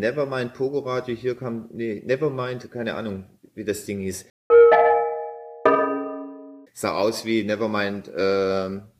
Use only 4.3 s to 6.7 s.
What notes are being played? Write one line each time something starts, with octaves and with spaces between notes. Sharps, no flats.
A#4
D#5 F5 G#5
C#4 G#4 A4 D#5 B5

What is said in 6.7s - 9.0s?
Sah aus wie Nevermind, ähm,